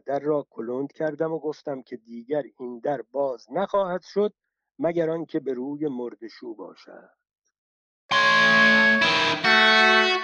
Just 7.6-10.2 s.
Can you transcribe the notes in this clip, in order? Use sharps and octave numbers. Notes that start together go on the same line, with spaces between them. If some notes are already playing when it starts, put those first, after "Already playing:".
A3 C#5 C6
D#3 E4
A3 F#4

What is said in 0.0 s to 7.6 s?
در را کلند کردم و گفتم که دیگر این در باز نخواهد شد مگر آنکه به روی مردشو باشد.